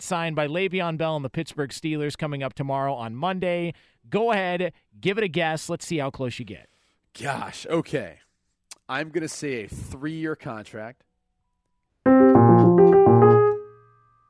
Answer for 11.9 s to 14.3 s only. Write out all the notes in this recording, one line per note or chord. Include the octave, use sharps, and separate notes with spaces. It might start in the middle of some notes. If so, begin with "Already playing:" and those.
C4
G4
A#2
F3
F3
G4
G4
A#2
G#4